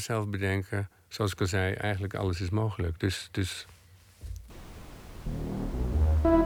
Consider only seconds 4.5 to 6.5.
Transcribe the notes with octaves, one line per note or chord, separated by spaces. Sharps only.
D#1
B1
D#2
E1 E4